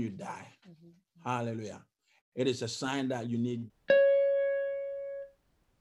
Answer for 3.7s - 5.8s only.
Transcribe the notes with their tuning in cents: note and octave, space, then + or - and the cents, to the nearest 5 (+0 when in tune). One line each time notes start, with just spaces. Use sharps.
C#5 +5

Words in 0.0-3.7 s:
you die. Mhm. Hallelujah. It is a sign that you need